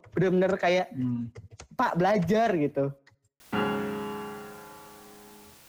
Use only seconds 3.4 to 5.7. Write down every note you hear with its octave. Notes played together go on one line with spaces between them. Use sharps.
D#2 G#2 C#3 F#3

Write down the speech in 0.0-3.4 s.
Bener-bener kayak Hmm, pak belajar gitu.